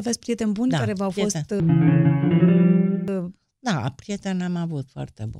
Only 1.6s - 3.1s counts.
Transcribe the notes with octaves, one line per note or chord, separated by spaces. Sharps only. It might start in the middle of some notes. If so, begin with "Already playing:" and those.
Already playing: E3
C#3
D3
C#3
C#3
D3 F3
E3
F#3
G3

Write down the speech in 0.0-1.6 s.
Aveți prieteni buni Da, care v-au prieten. fost...